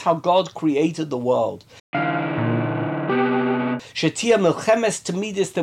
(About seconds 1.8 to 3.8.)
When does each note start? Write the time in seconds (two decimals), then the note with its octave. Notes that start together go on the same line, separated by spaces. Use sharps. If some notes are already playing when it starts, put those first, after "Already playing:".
1.95 D3 E3 F5
2.38 A#2
3.09 C3 B3 G4